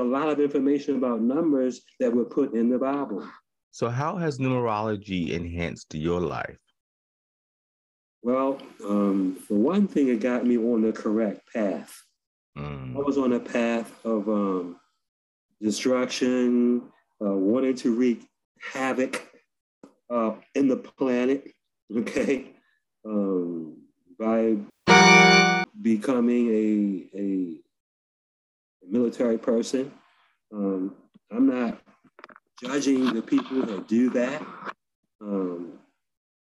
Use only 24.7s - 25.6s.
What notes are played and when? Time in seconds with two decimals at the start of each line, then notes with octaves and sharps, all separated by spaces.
24.88 F3 G3 A#4 F#5 D6